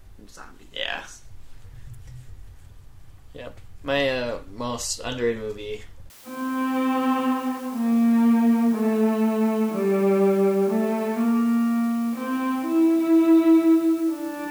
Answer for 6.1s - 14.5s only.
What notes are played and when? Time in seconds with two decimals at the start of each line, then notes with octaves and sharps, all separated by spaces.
6.29 C4
7.75 A#3
8.74 A3
9.72 G3
10.69 A3
11.18 A#3
12.16 C4
12.65 E4
14.12 D4